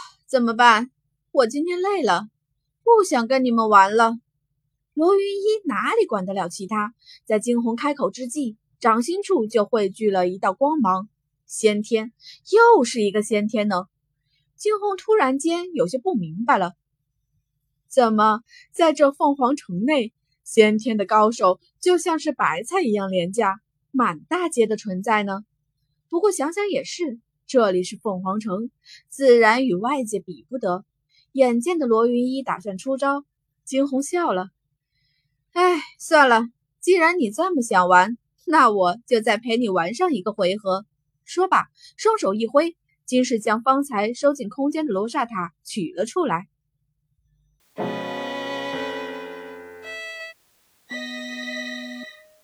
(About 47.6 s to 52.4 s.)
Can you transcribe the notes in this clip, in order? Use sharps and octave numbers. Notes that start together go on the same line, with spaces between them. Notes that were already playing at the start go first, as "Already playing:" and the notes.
B2 F3 G#3 C#4 B4
F2
E5
B3 D#5 A#6 B6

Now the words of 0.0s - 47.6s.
怎么办？”我今天累了，不想跟你们玩了。罗云一哪里管得了其他？在惊鸿开口之际，掌心处就汇聚了一道光芒。先天，又是一个先天呢？惊鸿突然间有些不明白了，怎么在这凤凰城内，先天的高手就像是白菜一样廉价，满大街的存在呢？不过想想也是，这里是凤凰城，自然与外界比不得。眼见的罗云一打算出招，惊鸿笑了。哎，算了，既然你这么想玩，那我就再陪你玩上一个回合。说罢，双手一挥，竟是将方才收进空间的罗刹塔取了出来。